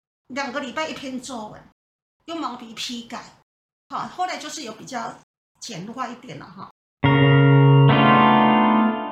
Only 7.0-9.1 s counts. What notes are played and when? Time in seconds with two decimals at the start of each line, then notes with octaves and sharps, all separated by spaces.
7.04 C#3 A#4
7.89 A3 B3 D4 D#4 F4